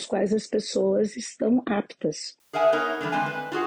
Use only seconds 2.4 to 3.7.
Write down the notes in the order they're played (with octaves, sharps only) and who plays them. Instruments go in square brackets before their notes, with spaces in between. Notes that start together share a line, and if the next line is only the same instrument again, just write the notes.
[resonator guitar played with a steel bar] G#4 A#4 E5 F#5 G#5
B3 D#4 A#4 C#5
D3 E3 G3 A3
D3 G#3 C4 G#5
B4
F4 F#4 G#4 F#5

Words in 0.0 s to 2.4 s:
os quais as pessoas estão aptas